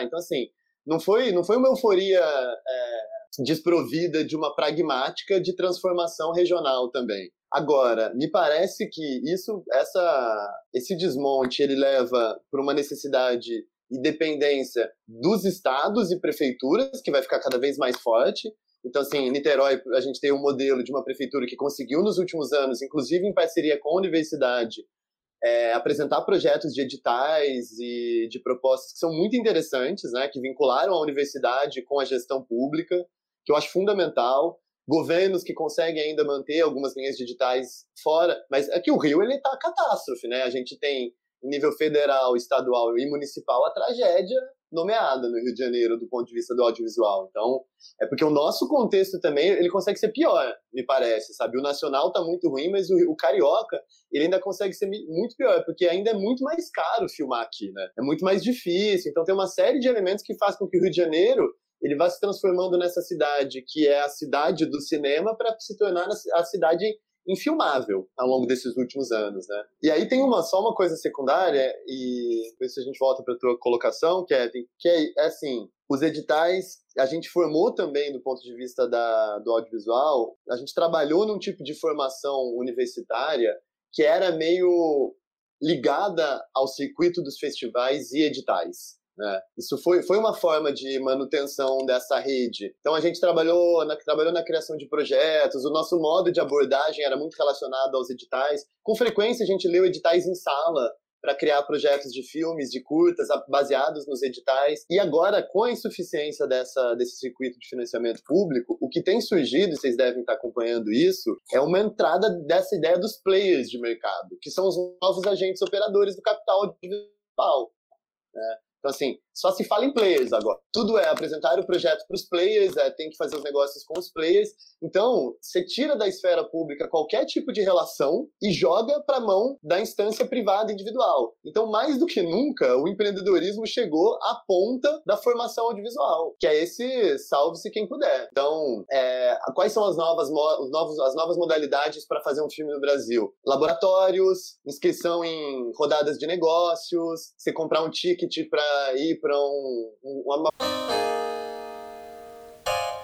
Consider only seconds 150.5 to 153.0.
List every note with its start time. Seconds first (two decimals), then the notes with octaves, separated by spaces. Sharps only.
150.60 C4 D#4 D5 E5
150.88 A#3 D#4 G#4 A4
152.66 C5 D5 D#5 F5 F#5 G#5